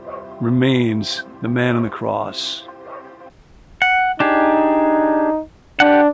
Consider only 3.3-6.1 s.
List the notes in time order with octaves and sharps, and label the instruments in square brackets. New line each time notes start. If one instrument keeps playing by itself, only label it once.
[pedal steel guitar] F#5
[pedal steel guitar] D4 G4 G#4 [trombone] D#4
[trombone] D4 [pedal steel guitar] G4 F#5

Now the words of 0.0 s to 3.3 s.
remains the man on the cross